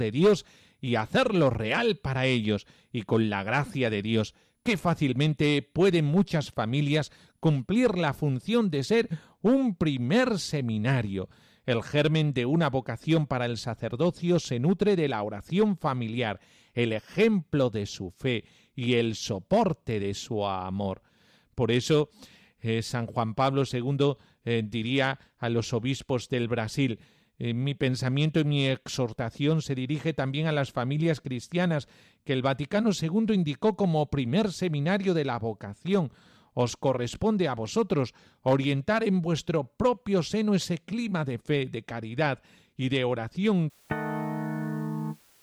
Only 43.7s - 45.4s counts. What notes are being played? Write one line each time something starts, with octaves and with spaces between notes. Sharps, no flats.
D#3 A3 A4 D#5 F#5